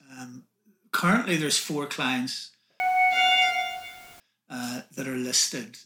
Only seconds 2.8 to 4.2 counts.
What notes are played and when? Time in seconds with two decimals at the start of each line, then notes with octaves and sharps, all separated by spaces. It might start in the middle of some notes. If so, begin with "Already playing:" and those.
Already playing: F#5
3.12 F5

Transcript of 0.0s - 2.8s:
Um, currently, there's four clients